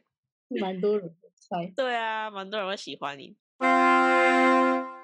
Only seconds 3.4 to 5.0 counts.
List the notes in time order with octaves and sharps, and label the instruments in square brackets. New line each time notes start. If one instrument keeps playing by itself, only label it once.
[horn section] C4 F4